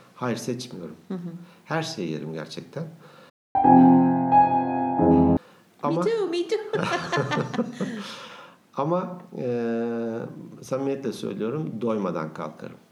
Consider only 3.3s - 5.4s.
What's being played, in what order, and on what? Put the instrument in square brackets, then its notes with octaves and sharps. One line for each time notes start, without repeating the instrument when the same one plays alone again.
[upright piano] G5
C3 F3 C4 G#5
G#5
F2 E3 G#3 C4